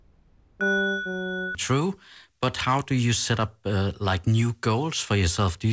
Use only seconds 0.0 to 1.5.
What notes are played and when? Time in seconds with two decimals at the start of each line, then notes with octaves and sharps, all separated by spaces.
0.61 G3 F#6
1.06 F#3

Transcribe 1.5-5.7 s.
true. But how do you set up uh, like new goals for yourself? Do you